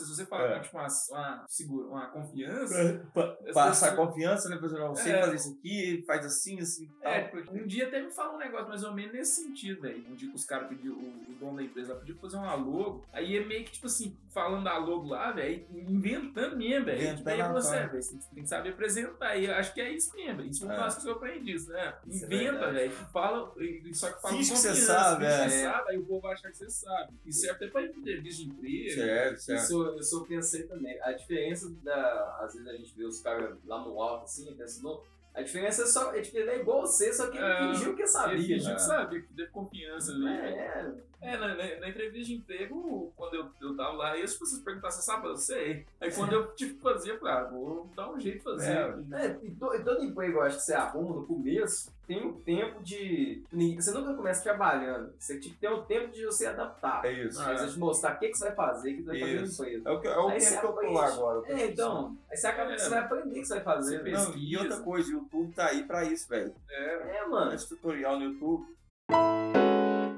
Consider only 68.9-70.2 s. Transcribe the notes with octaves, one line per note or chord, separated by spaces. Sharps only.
A2 E5 B5
G#3 C#4 F#4 A4 B4